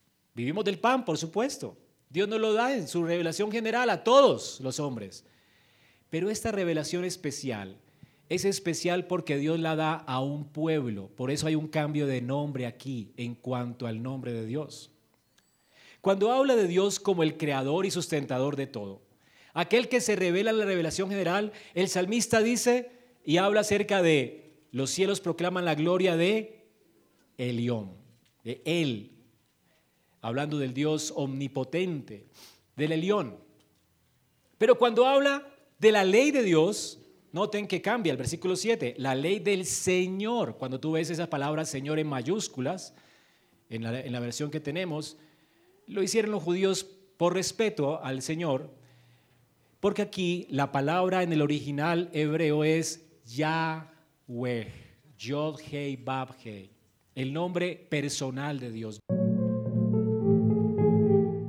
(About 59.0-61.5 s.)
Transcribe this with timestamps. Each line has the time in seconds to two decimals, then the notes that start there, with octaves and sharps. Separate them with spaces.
59.09 A#2 F#3 A3 C#5
59.38 C5
59.66 A#2 F#3 A3 C5
59.93 A4
60.21 A2 E3 A3 G4
60.50 G#4
60.78 A2 E3 A3 G#4
61.06 G4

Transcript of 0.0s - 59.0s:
vivimos del pan, por supuesto. Dios nos lo da en su revelación general a todos los hombres. Pero esta revelación especial es especial porque Dios la da a un pueblo. Por eso hay un cambio de nombre aquí en cuanto al nombre de Dios. Cuando habla de Dios como el creador y sustentador de todo, Aquel que se revela en la revelación general, el salmista dice y habla acerca de los cielos proclaman la gloria de Elión, de Él, hablando del Dios omnipotente, del Elión. Pero cuando habla de la ley de Dios, noten que cambia el versículo 7, la ley del Señor. Cuando tú ves esa palabra Señor en mayúsculas, en la, en la versión que tenemos, lo hicieron los judíos por respeto al Señor, porque aquí la palabra en el original hebreo es Yahweh, Yod Hei Bab Hei, el nombre personal de Dios.